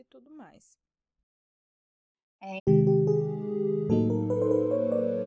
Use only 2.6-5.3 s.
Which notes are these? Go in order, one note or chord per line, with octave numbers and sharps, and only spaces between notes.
C3 D#3 G#3 G4
G4
G#4
A2 F#3 A#3 D#4 A4
A#4
B4
C5
B4
C#5
D5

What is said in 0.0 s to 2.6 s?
e tudo mais. É,